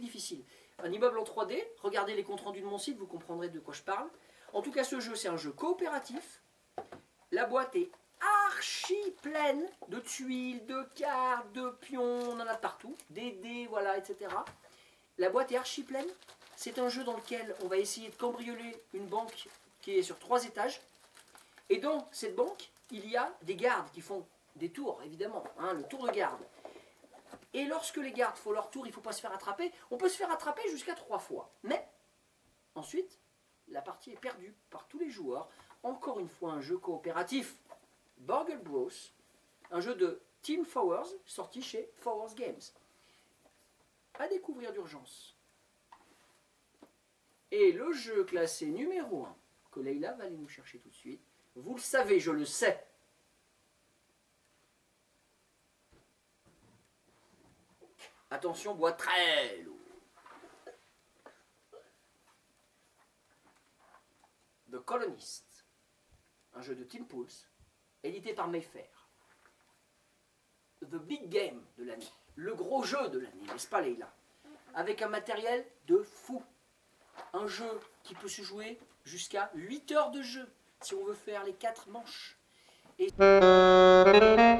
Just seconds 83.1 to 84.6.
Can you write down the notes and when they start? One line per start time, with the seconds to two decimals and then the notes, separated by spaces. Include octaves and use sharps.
83.20 G3
83.41 F#3
84.05 G3
84.13 G#3
84.21 A3
84.37 A#3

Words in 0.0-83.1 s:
difficile. Un immeuble en 3D, regardez les comptes rendus de mon site, vous comprendrez de quoi je parle. En tout cas, ce jeu, c'est un jeu coopératif. La boîte est archi pleine de tuiles, de cartes, de pions, on en a partout, des dés, voilà, etc. La boîte est archi pleine. C'est un jeu dans lequel on va essayer de cambrioler une banque qui est sur trois étages. Et dans cette banque, il y a des gardes qui font des tours, évidemment, hein, le tour de garde. Et lorsque les gardes font leur tour, il ne faut pas se faire attraper. On peut se faire attraper jusqu'à trois fois. Mais, ensuite, la partie est perdue par tous les joueurs. Encore une fois, un jeu coopératif. Burgle Bros, un jeu de Team Fowers, sorti chez Fowers Games. À découvrir d'urgence. Et le jeu classé numéro 1, que Leïla va aller nous chercher tout de suite, vous le savez, je le sais. Attention, bois très lourd. The Colonist, un jeu de Team Pulse, édité par Mayfair. The Big Game de l'année, le gros jeu de l'année, n'est-ce pas Leïla? Avec un matériel de fou. Un jeu qui peut se jouer jusqu'à 8 heures de jeu, si on veut faire les 4 manches. Et